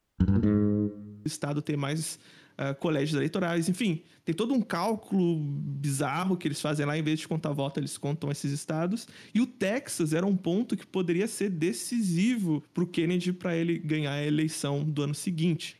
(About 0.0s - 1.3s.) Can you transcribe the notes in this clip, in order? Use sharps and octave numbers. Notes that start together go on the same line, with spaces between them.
F#2
G2
A#2
G#2